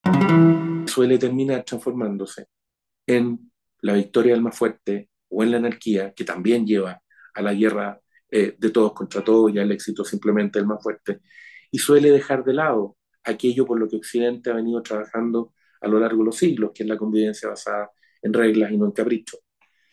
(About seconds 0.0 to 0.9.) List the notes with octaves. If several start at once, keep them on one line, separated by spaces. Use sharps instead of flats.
F#2
C#3
G3
E3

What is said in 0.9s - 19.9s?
suele terminar transformándose en la victoria del más fuerte o en la anarquía, que también lleva a la guerra eh, de todos contra todos y al éxito simplemente del más fuerte, y suele dejar de lado aquello por lo que Occidente ha venido trabajando a lo largo de los siglos, que es la convivencia basada en reglas y no en caprichos.